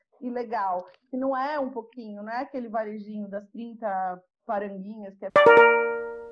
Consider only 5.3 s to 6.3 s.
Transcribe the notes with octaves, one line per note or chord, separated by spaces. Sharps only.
D5
A#4
A#4